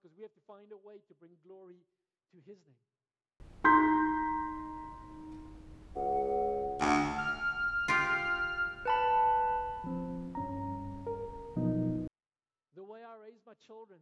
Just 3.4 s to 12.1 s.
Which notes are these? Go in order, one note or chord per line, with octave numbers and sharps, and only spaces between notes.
D#4 A#5 C6 G6 B6
C#2 F#5
D2 F#5
F6
F4 G4
B4 A5 B5
F3 C4
G2 C#4 A#5
A#4
B2 F3 F#3 B3 D#4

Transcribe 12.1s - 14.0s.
The way I raise my children,